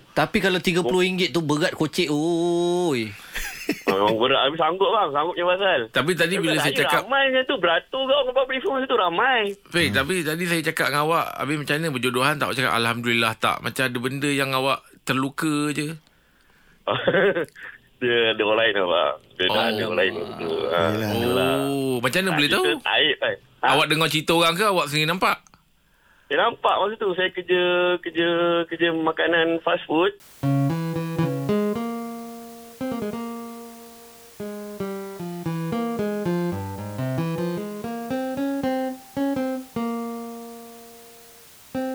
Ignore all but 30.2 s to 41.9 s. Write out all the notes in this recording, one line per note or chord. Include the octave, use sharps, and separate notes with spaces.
C#3
E3
E3
E3
C#3
G#3
A#3
C4
A#3
G#3
A#3
G#3
G3
F3
E3
A#3
G#3
F3
G2
G#2
C3
E3
F3
G#3
A#3
C4
C#4
C4
C#4
C4
A#3
C4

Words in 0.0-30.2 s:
Tapi kalau RM30 tu berat kocek. Oi. ha, memang berat habis sanggup bang, sanggup je pasal. Tapi tadi bila saya cakap ramai macam tu beratur kau dengan public phone tu ramai. Fik, tapi tadi saya cakap dengan awak Habis macam mana berjodohan tak Awak cakap Alhamdulillah tak Macam ada benda yang awak terluka je dia ada orang lain lah bang. Dia dah Oh. ada orang lain tu. Ha, itulah. Oh Macam mana boleh tahu kan. Ha, Awak dengar cerita orang ke Awak sendiri nampak Dia nampak masa tu saya kerja kerja kerja makanan fast food.